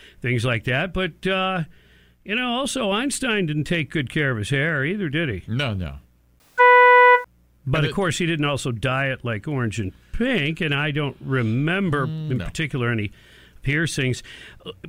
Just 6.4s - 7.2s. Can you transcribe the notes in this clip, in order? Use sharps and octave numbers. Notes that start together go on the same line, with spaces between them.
B4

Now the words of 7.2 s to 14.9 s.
But of course, he didn't also dye it like orange and pink, and I don't remember in no. particular any piercings.